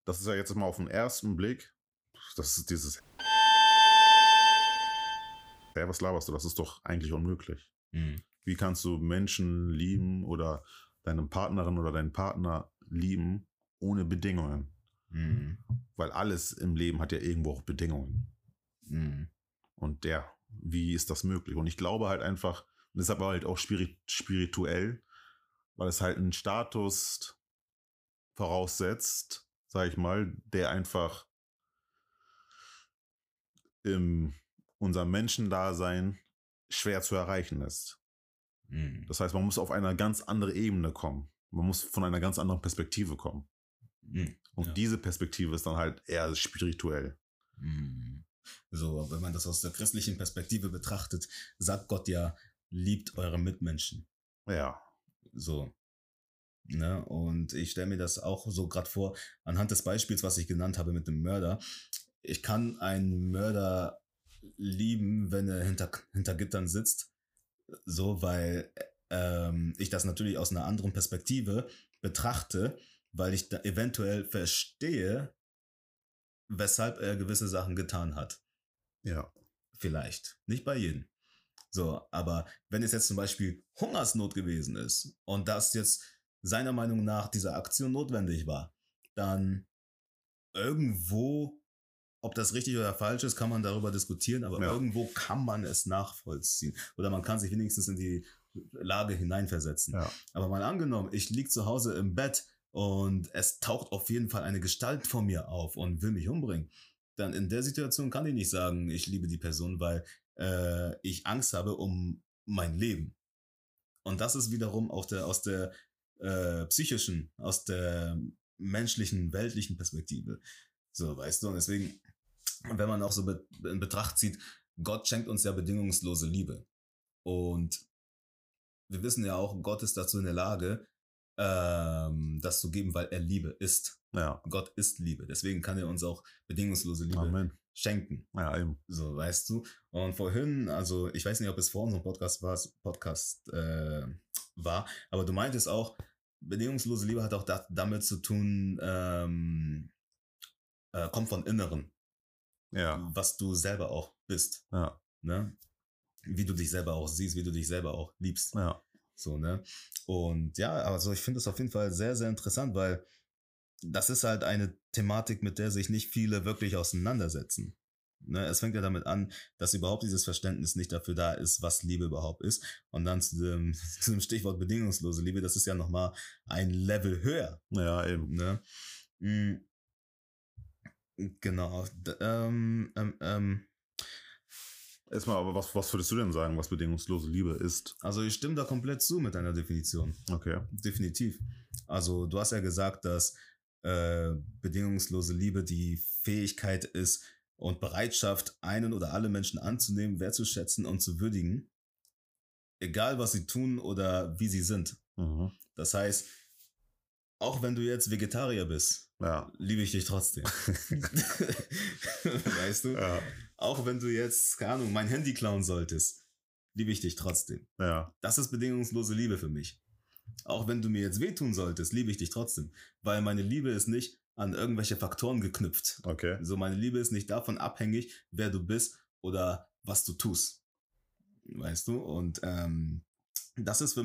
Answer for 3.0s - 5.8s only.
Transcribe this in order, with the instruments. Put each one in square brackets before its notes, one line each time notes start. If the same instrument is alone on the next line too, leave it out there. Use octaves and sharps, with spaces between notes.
[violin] A5 G6